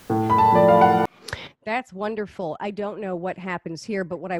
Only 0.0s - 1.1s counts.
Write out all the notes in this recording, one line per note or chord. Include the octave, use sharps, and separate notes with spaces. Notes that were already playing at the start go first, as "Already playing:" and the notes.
A2
B5
A5
F3 A3 D5
F5
F#5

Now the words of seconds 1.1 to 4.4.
That's wonderful. I don't know what happens here, but what I